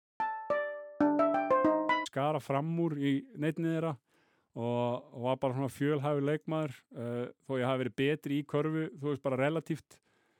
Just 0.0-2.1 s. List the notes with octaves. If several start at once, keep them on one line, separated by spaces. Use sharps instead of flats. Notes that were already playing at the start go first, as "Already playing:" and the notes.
A5
D5
D4
E5
G5
C5
D#4
B5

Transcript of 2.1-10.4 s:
skara fram úr í neitnið þeirra og, og var bara svona fjölhæfi leikmaður uh, þó ég hafi verið betri í körfu þú veist bara relatíft